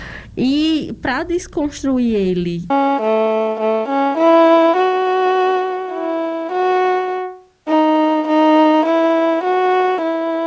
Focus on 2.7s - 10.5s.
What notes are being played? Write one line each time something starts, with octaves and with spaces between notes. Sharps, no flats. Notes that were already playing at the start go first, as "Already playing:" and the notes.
Already playing: C#4
A3
A3
C#4
E4
F#4
E4
F#4
D#4
D#4
E4
F#4
E4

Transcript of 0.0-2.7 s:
E para desconstruir ele